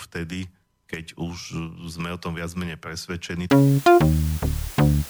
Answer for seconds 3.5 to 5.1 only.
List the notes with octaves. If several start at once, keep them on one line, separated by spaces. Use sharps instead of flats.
C#3
F4
D#2
D1
D2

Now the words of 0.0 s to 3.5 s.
vtedy, keď už sme o tom viac menej presvedčení,